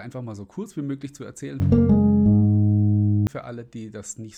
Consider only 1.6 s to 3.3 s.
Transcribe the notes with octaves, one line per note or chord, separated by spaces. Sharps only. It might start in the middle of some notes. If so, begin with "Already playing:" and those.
Already playing: F#2 C#3
A#3
G#3
G#2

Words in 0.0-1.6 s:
einfach mal so kurz wie möglich zu erzählen